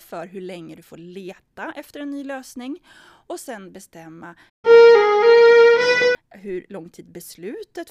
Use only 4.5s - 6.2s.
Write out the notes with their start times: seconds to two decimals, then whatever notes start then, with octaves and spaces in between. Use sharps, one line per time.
4.66 A#4
4.95 G#4
5.22 A#4
5.78 B4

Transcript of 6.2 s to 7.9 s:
hur lång tid beslutet